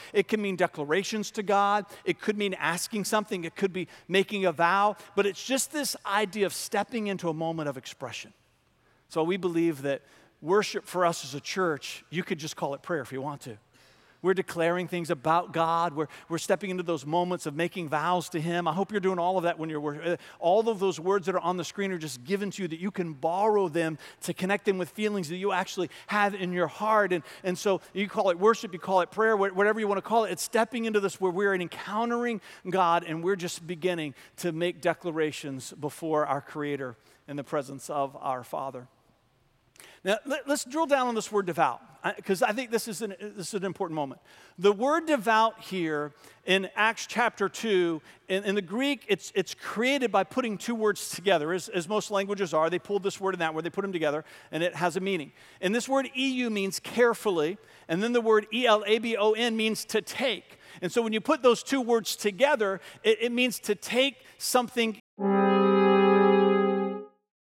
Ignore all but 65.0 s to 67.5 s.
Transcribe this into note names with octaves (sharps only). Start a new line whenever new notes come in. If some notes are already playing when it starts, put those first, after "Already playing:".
G3 C4 G4 G#4